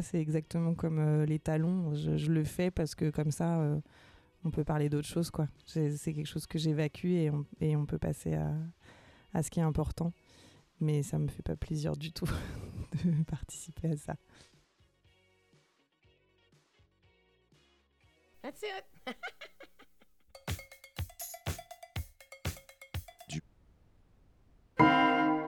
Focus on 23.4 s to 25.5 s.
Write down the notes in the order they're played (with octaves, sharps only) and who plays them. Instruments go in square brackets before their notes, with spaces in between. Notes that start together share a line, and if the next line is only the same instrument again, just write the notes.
[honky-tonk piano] D#3 B5 C7 [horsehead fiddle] C4 F5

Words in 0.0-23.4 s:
c'est exactement comme euh, les talons. Je, le fais parce que comme ça, on peut parler d'autre chose. C'est quelque chose que j'évacue et on, et on peut passer à, à ce qui est important. Mais ça me fait pas plaisir du tout de participer à ça. Du